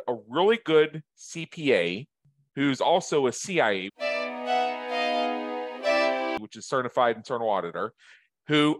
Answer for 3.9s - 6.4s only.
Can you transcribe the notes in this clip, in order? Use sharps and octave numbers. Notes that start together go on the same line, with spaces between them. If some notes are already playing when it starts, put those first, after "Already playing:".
B3 D#4 G#4 D5 E5
E5 F#5
D#5 F5
C4 E4 G4 D5 E5